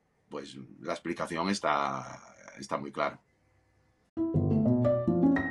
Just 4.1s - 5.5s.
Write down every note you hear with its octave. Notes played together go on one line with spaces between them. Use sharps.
E4
G1
A3
B2
D5
F3
C#4
A#6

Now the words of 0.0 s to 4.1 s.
pues la explicación está, está muy clara.